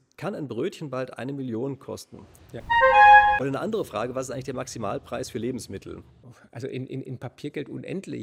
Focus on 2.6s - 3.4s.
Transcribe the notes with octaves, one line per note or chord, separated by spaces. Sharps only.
A#5
C5
G#5